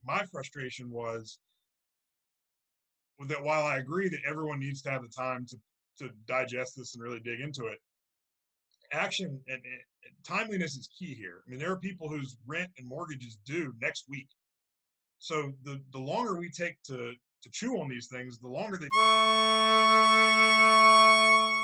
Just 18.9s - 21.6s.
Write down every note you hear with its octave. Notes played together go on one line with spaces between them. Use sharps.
A3 C#6